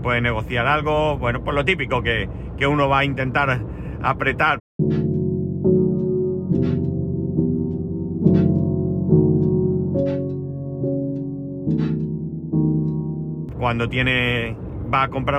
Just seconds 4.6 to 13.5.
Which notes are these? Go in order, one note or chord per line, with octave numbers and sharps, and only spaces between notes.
F#1 F#2 D#3 F#3 A3
F#1 F#2 D#3 F#3 A3
F#1 E2 C3
F#1 E2 C3
F#1 F#2 D#3 F#3 A3
F#1 F#2 D#3 F#3 A3
C#3 F#3 C#4 F#4 C#5
C#3 F#3 C#4 F#4 C#5
E2 D#3 F#3 A3
E2 D#3 F#3 A3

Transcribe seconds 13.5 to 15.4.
cuando tiene. va a comprar